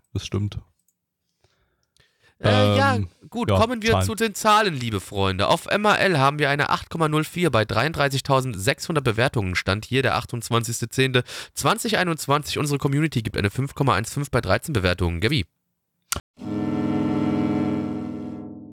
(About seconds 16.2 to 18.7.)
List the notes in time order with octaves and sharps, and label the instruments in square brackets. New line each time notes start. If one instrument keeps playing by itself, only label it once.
[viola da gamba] E2 G#2 D3